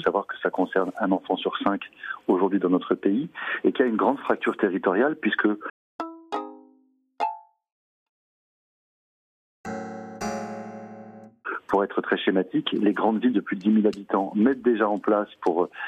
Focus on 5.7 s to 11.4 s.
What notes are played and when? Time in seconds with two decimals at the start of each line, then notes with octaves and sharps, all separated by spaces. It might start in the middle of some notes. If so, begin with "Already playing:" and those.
6.00 E4
6.32 C4 D#4 G#4
7.20 F5 G#5 A5
9.65 F#2 A2
10.21 A2 F#3 G#3 F4 D6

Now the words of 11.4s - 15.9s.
pour être très schématique, les grandes villes de plus de 10 000 habitants mettent déjà en place pour